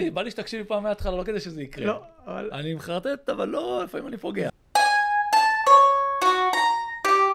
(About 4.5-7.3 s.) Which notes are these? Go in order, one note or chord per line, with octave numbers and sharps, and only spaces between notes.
G#5
A5
C#5
F#4
A#5
G4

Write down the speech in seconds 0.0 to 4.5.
בא לי- שתקשיבי פעם מההתחלה, לא כדי שזה יקרה. לא, אבל אני מחרטט, אבל לא, לפעמים אני פוגע.